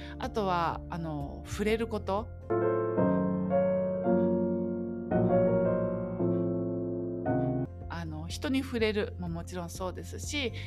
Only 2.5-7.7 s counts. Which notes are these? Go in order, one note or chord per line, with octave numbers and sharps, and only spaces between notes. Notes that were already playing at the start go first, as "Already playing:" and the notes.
Already playing: A2 F#3 A3 C#4 F4 F#4 A4
A4 C5
F#1 F#2 D#3 A3 D#4 C5 D#5
C#5 F5
F#2 F3 A#3 F4 C#5 F5
A#1 A2 F#3 A#3 D#5 F#5
C#5 F5
A#4 C#5
C5 D#5
A2 F3 A3 C4
C#2 C3 D#3 D#5 F#5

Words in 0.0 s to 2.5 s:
あとはあの触れること。